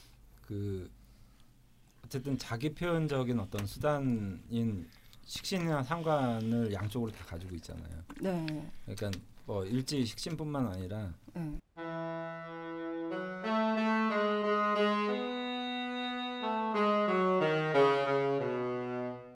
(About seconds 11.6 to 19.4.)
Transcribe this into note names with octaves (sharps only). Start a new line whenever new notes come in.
E3
F#3
A3
A3
G#3
G#3
G#3
B3
A3
G#3
F#3
D#3
C#3
C#3
B2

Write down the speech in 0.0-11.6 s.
그 어쨌든 자기 표현적인 어떤 수단인 식신이나 상관을 양쪽으로 다 가지고 있잖아요. 네. 그러니까 뭐 일지 식신뿐만 아니라 네.